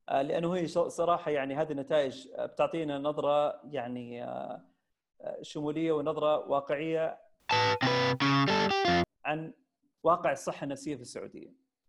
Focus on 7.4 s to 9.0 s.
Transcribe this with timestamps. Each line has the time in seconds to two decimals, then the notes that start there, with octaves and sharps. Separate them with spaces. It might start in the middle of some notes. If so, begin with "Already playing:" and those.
7.51 B4 A5
7.83 C3 B4
8.22 C#3
8.48 G3 A4
8.71 G4
8.85 F2 F4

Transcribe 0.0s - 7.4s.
لأنه هي صراحة يعني هذه النتائج بتعطينا نظرة يعني شمولية ونظرة واقعية